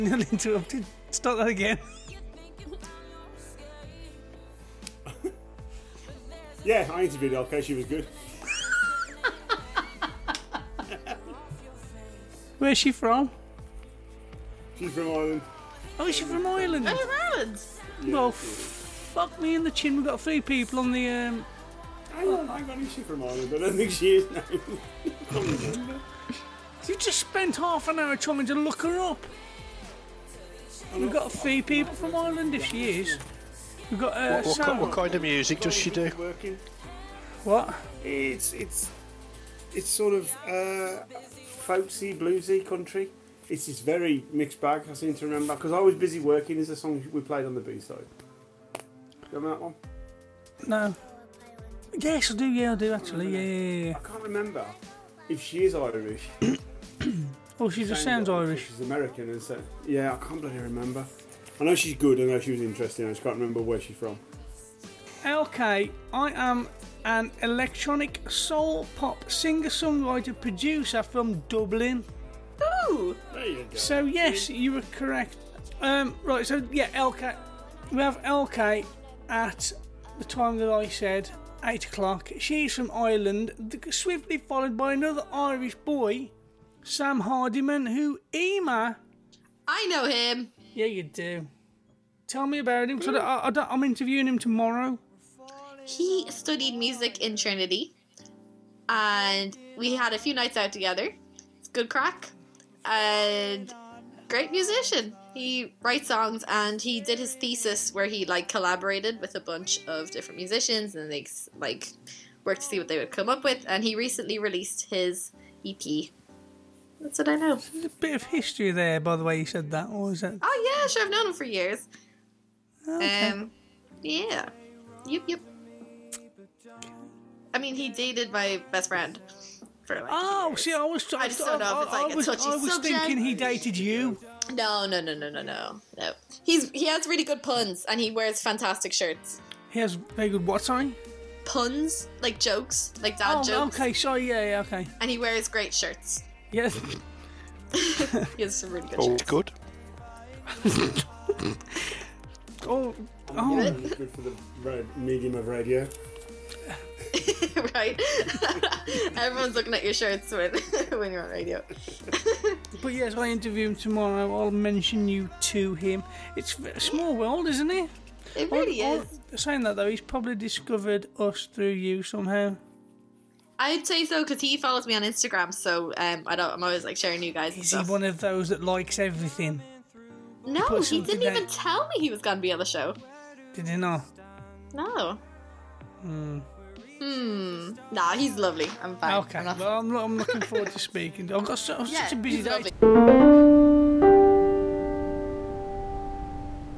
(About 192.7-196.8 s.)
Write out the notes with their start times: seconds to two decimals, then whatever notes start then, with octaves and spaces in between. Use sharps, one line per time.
192.82 A3
192.95 A#3
193.08 C4
193.20 D4
194.02 G4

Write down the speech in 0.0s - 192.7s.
Nearly interrupted. Start that again. Yeah, I interviewed her. Okay, She was good. Where's she from? She's from Ireland. Oh, is she from Ireland? Oh, Ireland. well, f- fuck me in the chin. We've got three people on the. Um, Hang on, hang on. Is she from Ireland? But I don't think she is now. I can't remember. you just spent half an hour trying to look her up. We've got three people from Ireland. If she is, we've got uh, What, what, what kind of music does she do? Working. What? It's it's it's sort of uh, folksy, bluesy country. It's this very mixed bag. I seem to remember because I was busy working. Is the song we played on the B side? Remember that one? No. Yes, I do. Yeah, I do actually. Yeah, yeah, yeah. I can't remember if she is Irish. Oh, she just sounds Irish. She's American, and so yeah, I can't bloody remember. I know she's good. I know she was interesting. I just can't remember where she's from. LK, I am an electronic soul pop singer songwriter producer from Dublin. Ooh. There you go. So yes, you were correct. Um, right, so yeah, LK. We have LK at the time that I said eight o'clock. She's from Ireland, swiftly followed by another Irish boy, Sam Hardiman, who Ema. I know him. Yeah, you do. Tell me about him. 'cause I don't- I, I, I'm interviewing him tomorrow. He studied music in Trinity, and we had a few nights out together. It's good crack, and great musician. He writes songs, and he did his thesis where he like collaborated with a bunch of different musicians, and they like worked to see what they would come up with. And he recently released his EP. That's what I know. There's a bit of history there, by the way you said that, or is that? Oh yeah, sure. I've known him for years. Okay. Um, yeah. Yep, yep. I mean, he dated my best friend for like. Oh, years. see, I was, I, I just don't know if it's I, like a was, touchy I was subject. thinking he dated you. No, no, no, no, no, no, no. He's he has really good puns, and he wears fantastic shirts. He has very good what? Sorry. Puns, like jokes, like dad Oh, jokes, okay. Sorry. Yeah, yeah. Okay. and he wears great shirts. Yes. He has some really good Oh, shirts. good. oh. Oh. It's good for the ra- medium of radio. right? Everyone's looking at your shirts when when you're on radio. But yes, I interview him tomorrow. I'll mention you to him. It's a small world, isn't it? It really I- I- is. saying that though, he's probably discovered us through you somehow. I'd say so because he follows me on Instagram, so um, I don't. I'm always like sharing you guys. Is he one of those that likes everything? No, he didn't even tell me he was going to be on the show. Did he not? No. Hmm. Hmm. Nah, he's lovely. I'm fine. Okay. I'm not- Well, I'm, I'm looking forward to speaking. I've got so, yeah, such a busy day lovely.